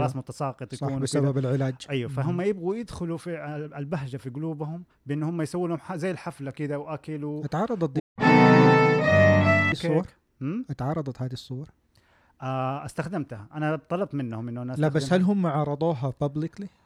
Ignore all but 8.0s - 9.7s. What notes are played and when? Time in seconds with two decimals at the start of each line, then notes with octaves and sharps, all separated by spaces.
8.21 C3 D#3 F#3 B3 D#4 A4
9.01 G2 D3 F#3 A#3 D4 D#5
9.41 E5